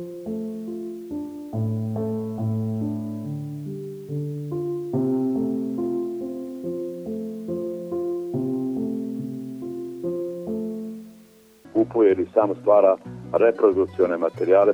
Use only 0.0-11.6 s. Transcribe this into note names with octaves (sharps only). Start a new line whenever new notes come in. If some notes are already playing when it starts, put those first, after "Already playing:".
Already playing: F3
A3
F4
D4
A2
A3
A2
D4
D3
G3
D3
F4
C3
A3
F4
C4
F3
A3
F3
F4
C3
A3
C3
F4
F3
A3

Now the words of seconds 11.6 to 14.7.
kupuje ili sam stvara reprodukcione materijale